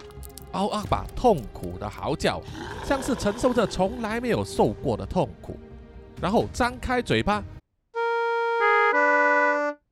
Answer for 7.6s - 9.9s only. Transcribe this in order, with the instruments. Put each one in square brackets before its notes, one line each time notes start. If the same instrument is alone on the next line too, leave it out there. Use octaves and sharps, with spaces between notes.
[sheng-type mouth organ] A#4
[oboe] G#4
[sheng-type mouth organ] D4 [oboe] B4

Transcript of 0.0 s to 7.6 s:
奥阿巴痛苦的嚎叫，像是承受着从来没有受过的痛苦，然后张开嘴巴